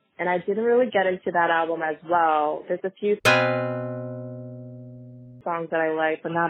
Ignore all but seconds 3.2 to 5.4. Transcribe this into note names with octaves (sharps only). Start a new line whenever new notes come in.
B2 C4 B4 F5 G#5